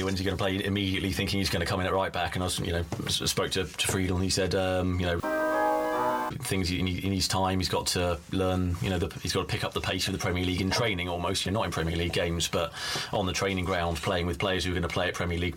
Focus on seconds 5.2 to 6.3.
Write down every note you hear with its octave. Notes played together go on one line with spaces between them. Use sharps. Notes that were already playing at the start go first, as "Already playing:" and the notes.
C4 D#4 G4
B4
G#4 C#5
G#5 B5
B2 B3 A5 D6
C5 F#5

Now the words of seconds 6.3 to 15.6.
things he, he needs time. He's got to learn, you know, the, he's got to pick up the pace of the Premier League in training almost. You're not in Premier League games, but on the training ground, playing with players who are going to play at Premier League